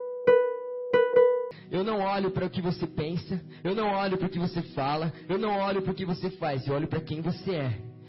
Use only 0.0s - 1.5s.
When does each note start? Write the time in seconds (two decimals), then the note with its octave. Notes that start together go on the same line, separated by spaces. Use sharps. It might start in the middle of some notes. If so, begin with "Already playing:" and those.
Already playing: B4
0.27 B4
0.93 B4
1.16 B4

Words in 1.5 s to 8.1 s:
eu não olho para o que você pensa, eu não olho para o que você fala, eu não olho para o que você faz, eu olho para quem você é.